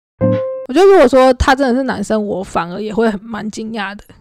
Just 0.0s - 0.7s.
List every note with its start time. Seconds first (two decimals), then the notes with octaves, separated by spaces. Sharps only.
0.21 A2 F#3 B3 D4 C5